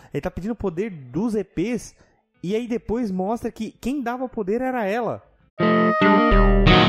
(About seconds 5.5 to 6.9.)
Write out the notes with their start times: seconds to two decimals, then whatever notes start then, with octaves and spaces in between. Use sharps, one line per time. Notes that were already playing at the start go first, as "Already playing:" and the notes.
5.60 F3 A3 D#5
6.01 G3 G#3 D4
6.18 A#3
6.31 E1 G3
6.67 A#2 D#3 F#3 F#4 D#5